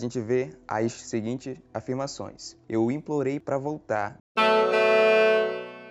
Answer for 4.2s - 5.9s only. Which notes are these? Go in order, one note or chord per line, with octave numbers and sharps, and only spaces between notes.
B2 F#3 A3
A3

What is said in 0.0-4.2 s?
gente vê as seguintes afirmações: Eu implorei para voltar,